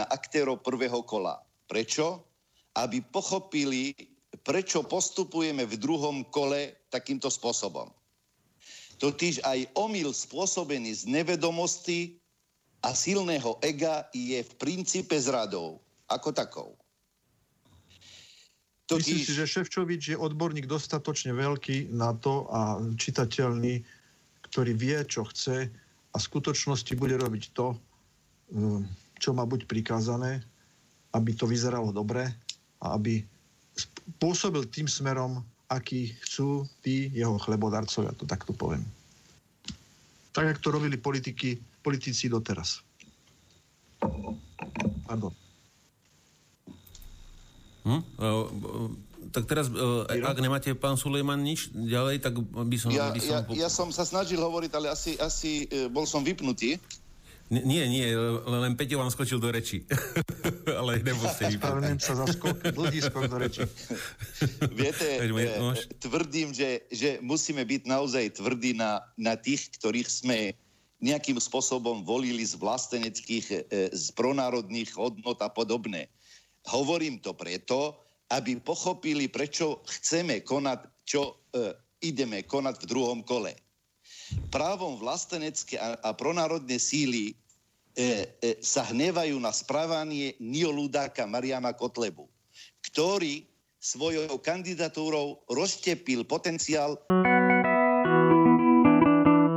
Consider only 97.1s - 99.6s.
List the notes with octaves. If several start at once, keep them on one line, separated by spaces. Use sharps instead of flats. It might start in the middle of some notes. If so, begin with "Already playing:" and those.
Already playing: F#3
B3 F#5
F#5
B3 E5
E3 F#4
E4
B3
E4
E3 D4
E4
D4
E3 D4